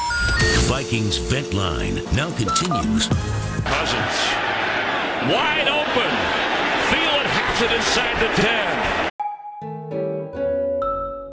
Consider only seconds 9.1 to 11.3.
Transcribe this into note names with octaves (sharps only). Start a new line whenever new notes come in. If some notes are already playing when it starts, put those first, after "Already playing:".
G#5
D#3 A3
G3 C#4 E4
E2 C#4 F#4 B4
F#1 E6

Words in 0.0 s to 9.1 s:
Vikings Vent Line now continues. Cousins. Wide open. Thielen has it inside the 10.